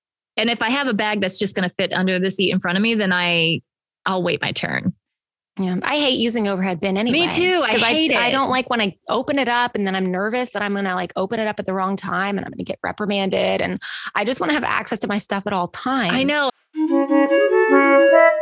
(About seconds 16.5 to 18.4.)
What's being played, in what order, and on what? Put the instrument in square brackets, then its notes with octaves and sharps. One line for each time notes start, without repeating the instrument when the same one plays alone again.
[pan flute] D#4
[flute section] C#4 [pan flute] E4
[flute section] C#4 [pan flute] D#4
[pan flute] E4 [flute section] C#5
[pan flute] G#4
[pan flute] F#4 [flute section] A4
[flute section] C#4 [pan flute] F#4
[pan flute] E4
[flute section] C#5
[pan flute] E4
[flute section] E4 [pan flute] D#5